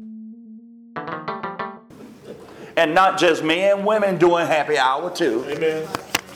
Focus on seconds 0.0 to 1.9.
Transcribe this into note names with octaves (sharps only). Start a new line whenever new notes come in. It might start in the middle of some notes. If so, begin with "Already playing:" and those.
Already playing: A3
A#3
A3
A#3
D3 E3
E3
D#3 F3
G3 A3
F3 G3
G3 A3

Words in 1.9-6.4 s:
And not just men, and women doing happy hour too. Amen.